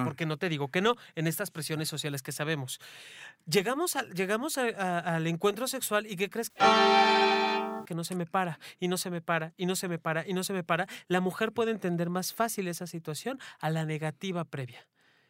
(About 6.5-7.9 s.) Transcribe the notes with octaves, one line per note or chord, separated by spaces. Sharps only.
G3 A3 D#4 G4 G5 A5